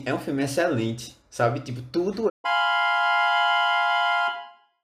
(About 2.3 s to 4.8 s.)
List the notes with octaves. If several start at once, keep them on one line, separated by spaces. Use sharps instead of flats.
F5 G#5 B5 C6